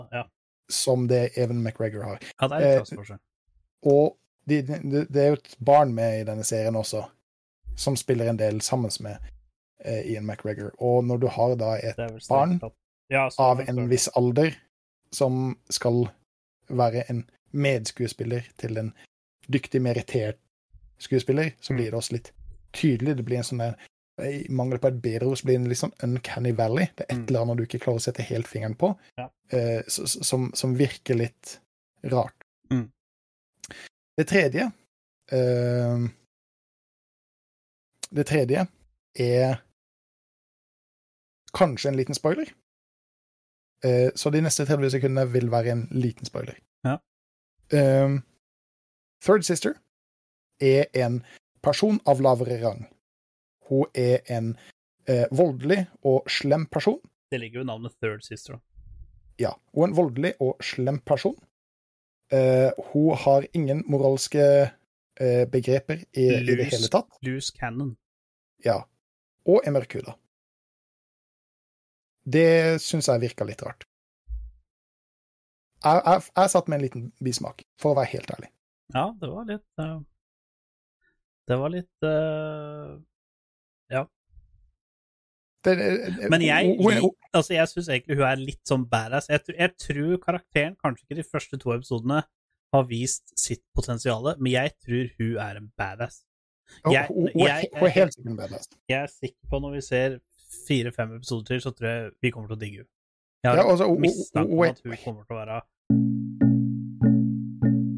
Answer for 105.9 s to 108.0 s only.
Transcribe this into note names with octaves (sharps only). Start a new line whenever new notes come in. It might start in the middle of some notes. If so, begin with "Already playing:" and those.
Already playing: B2 A3 C#4
B2 A3 C#4
B2 A3 C#4
B2 A3 C#4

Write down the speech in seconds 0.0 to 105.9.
Ja. som det Even McGregor har. ja, det er Eh, en. Og de, de, det er jo et barn med i denne serien også, som spiller en del sammen med eh, Ian McGregor. Og når du har da et barn ja, av en viss alder som skal være en medskuespiller til en dyktig, merittert skuespiller, så Mm. blir det også litt tydelig det blir en sånn der I mangel på et bedre ord så blir det en litt sånn uncanny valley. Det er et Mm. eller annet du ikke klarer å sette helt fingeren på, Ja. eh, som, som virker litt rart. Mm. Det tredje eh, Det tredje er kanskje en liten spoiler. Eh, så de neste 30 sekundene vil være en liten spoiler. Ja. Um, Third Sister er en person av lavere rang. Hun er en eh, voldelig og slem person. Det ligger jo i navnet Third Sister. Ja, hun er en voldelig og slem person. Eh, hun har ingen moralske eh, begreper i, i det hele tatt. Loose Cannon. Ja. Og er mørkhuda. Det syns jeg virka litt rart. Jeg, jeg, jeg satt med en liten bismak, for å være helt ærlig. Ja, det var litt uh, Det var litt Ja. Det, det, Men jeg, hun- altså jeg syns egentlig hun er litt sånn badass. Jeg, jeg tror karakteren, kanskje ikke de første to episodene, har vist sitt potensial, men jeg tror hun er en badass. jeg- hun er helt sikkert en badass. Jeg er sikker på når vi ser fire-fem episoder til, så tror jeg vi kommer til å digge henne. Jeg har Ja, altså, mistanke om at hun kommer til å være